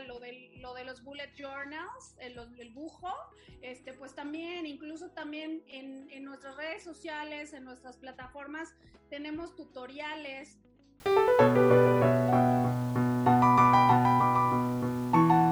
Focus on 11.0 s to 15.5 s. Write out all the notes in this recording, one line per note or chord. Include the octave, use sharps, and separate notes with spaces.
G4
A4
B4
B2 A4 C#5
G4 B4
B2 B4 D5
B4 D5
B2 C#5 E5
F#5
B2 E5 G5
B2
B2
B2 F#5 A5
B5 D6
B2 B5 D6
G5 B5
B2 F#5 A5
G5 B5
B2 B5 D6
B5 D6
B2
B2
E3 A5 C#6
F#5 A5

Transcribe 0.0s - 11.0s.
lo de, lo de los bullet journals, el, el bujo, este, pues también, incluso también en, nuestras redes sociales, en nuestras plataformas, tenemos tutoriales